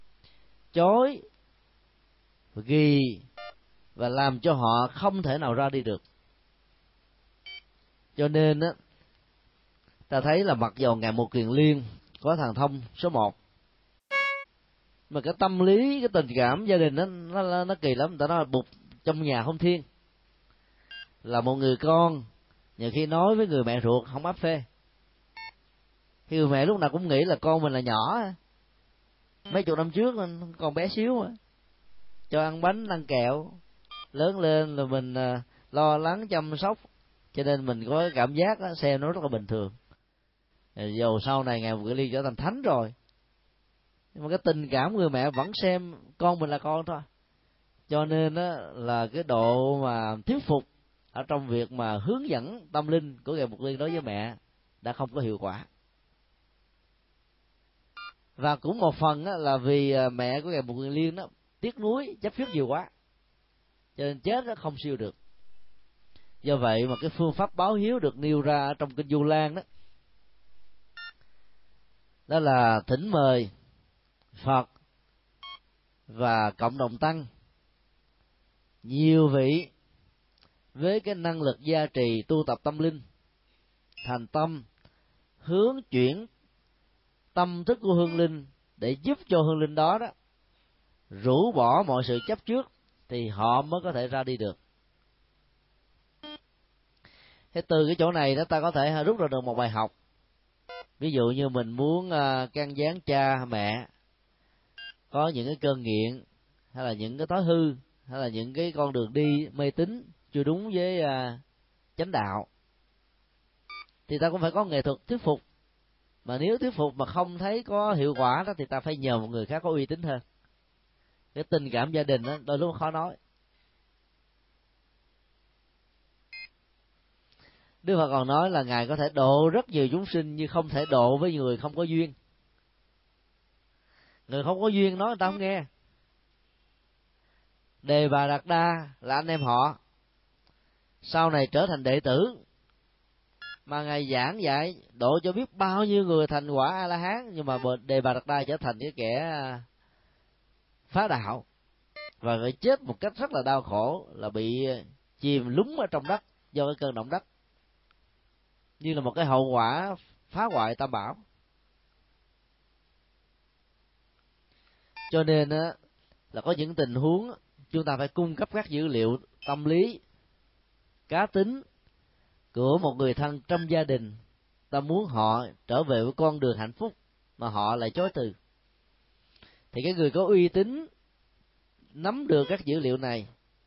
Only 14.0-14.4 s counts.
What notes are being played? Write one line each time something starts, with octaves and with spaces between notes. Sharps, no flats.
C#5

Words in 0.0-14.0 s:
chối ghi và làm cho họ không thể nào ra đi được. Cho nên á, ta thấy là mặc dầu ngày một kiền liên có thằng thông số một,